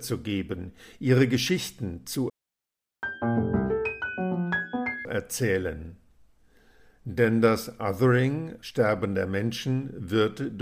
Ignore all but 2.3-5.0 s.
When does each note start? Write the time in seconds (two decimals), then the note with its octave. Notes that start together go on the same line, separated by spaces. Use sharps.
3.03 G6
3.22 A#2
3.37 F1
3.53 C2
3.70 A4
3.85 D#7
4.02 F#6
4.18 F#3
4.31 F3
4.52 G#6
4.73 B3
4.86 C7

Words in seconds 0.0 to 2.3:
zu geben, ihre Geschichten zu